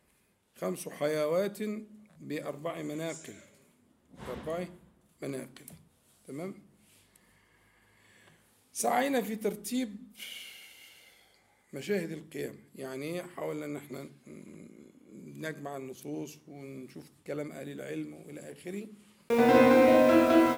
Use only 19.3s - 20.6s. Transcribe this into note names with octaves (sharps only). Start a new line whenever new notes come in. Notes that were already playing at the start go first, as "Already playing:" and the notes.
Already playing: A#3
B3
C4
B3
C4
D#4
E4
E4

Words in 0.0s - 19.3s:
خمس حيوات بأربع مناقل. بأربع مناقل. تمام؟ سعينا في ترتيب مشاهد القيام. يعني حاولنا إن إحنا نجمع النصوص ونشوف كلام أهل العلم وإلى آخره.